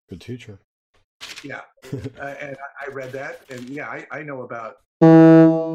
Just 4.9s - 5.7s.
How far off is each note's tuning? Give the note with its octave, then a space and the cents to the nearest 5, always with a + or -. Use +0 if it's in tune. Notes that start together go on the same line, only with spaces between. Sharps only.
E3 -25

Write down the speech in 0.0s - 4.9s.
good teacher. Yeah, uh, and I read that, and yeah, I, I know about